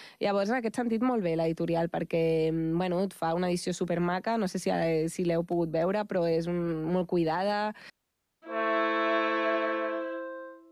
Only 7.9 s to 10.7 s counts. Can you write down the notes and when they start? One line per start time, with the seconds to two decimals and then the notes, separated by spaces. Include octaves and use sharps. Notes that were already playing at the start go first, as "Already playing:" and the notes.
8.48 A3 E4 C5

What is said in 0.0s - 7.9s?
Llavors, en aquest sentit, molt bé l'editorial, perquè bueno, et fa una edició supermaca, no sé si, si l'heu pogut veure, però és un, molt cuidada,